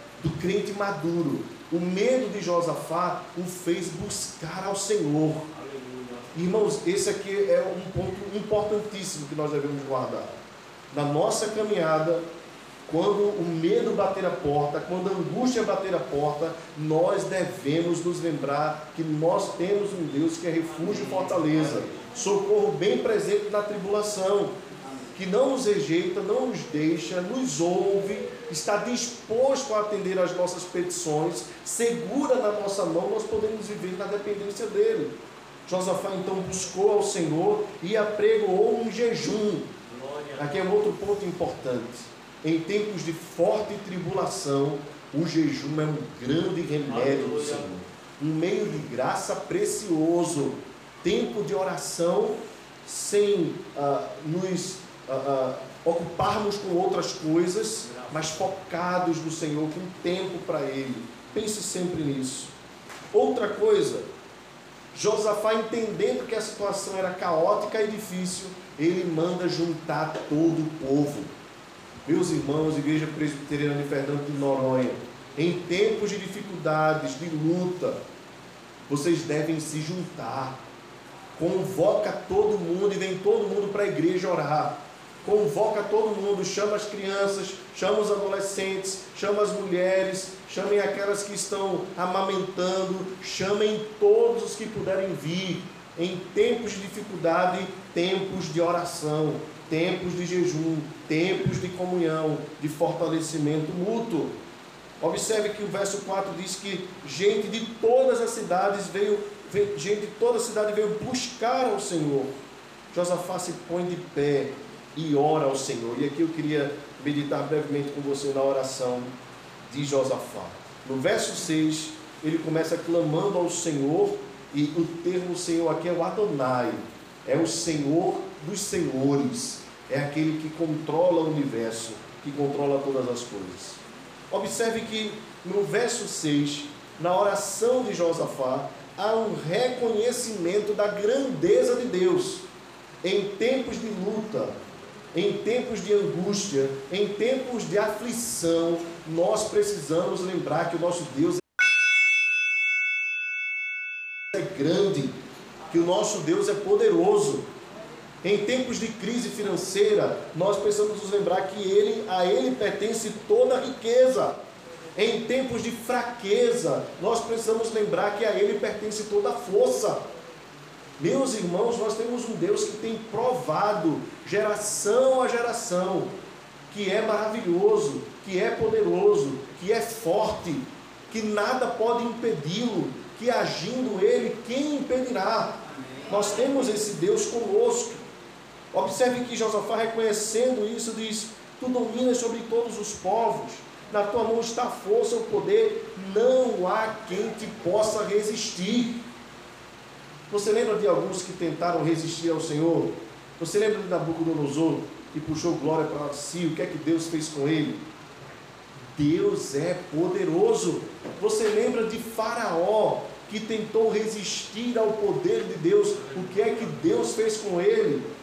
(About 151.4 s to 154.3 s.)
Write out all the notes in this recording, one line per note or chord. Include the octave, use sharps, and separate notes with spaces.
F#6 C#7 E7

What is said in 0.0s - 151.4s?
do crente maduro. O medo de Josafá o fez buscar ao Senhor. Irmãos, esse aqui é um ponto importantíssimo que nós devemos guardar. Na nossa caminhada, quando o medo bater a porta, quando a angústia bater a porta, nós devemos nos lembrar que nós temos um Deus que é refúgio e fortaleza, socorro bem presente na tribulação que não nos rejeita, não nos deixa, nos ouve, está disposto a atender às nossas petições, segura na nossa mão, nós podemos viver na dependência dele. Josafá então buscou ao Senhor e apregoou um jejum. Aqui é um outro ponto importante. Em tempos de forte tribulação, o jejum é um grande remédio do Senhor. Um meio de graça precioso. Tempo de oração sem uh, nos uh, ocuparmos com outras coisas, mas focados no Senhor, com tempo para Ele. Pense sempre nisso. Outra coisa, Josafá, entendendo que a situação era caótica e difícil, ele manda juntar todo o povo. Meus irmãos, Igreja Presbiteriana de Fernando de Noronha, em tempos de dificuldades, de luta, vocês devem se juntar. Convoca todo mundo e vem todo mundo para a igreja orar convoca todo mundo, chama as crianças, chama os adolescentes, chama as mulheres, chamem aquelas que estão amamentando, chamem todos os que puderem vir em tempos de dificuldade, tempos de oração, tempos de jejum, tempos de comunhão, de fortalecimento mútuo. Observe que o verso 4 diz que gente de todas as cidades veio, gente de toda a cidade veio buscar ao Senhor. Josafá se põe de pé e ora ao Senhor. E aqui eu queria meditar brevemente com você na oração de Josafá. No verso 6, ele começa clamando ao Senhor, e o termo Senhor aqui é o Adonai, é o Senhor dos senhores, é aquele que controla o universo, que controla todas as coisas. Observe que no verso 6, na oração de Josafá, há um reconhecimento da grandeza de Deus. Em tempos de luta, em tempos de angústia, em tempos de aflição, nós precisamos lembrar que o nosso Deus